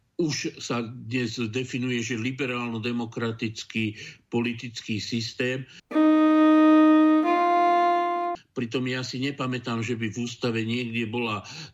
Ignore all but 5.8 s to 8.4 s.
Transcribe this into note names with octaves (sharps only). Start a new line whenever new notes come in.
D#4
F4